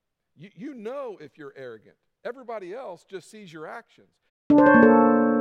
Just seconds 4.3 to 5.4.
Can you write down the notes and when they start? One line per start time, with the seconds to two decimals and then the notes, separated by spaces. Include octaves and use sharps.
4.50 D4
4.58 C5
4.66 C#5
4.74 A#3
4.83 A4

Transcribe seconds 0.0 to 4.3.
You, you know if you're arrogant. Everybody else just sees your actions.